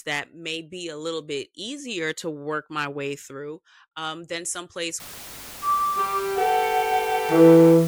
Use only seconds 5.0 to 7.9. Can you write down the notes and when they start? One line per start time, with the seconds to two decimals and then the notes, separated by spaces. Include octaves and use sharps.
5.62 D6
5.97 G3 G4
6.36 G4 A4 B4 F#5
7.31 E3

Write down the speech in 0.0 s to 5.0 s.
that may be a little bit easier to work my way through um, than some place